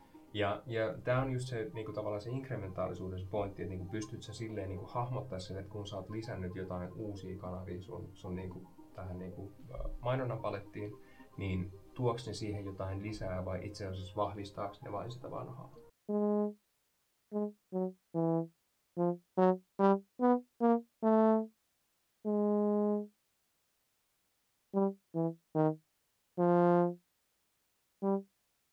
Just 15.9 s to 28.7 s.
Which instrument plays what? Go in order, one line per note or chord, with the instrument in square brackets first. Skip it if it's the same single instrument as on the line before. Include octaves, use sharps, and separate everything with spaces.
[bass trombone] G#3
G#3
F#3
E3
F3
F#3
G3
B3
A#3
A3
G#3
G3
E3
D#3
F3
G3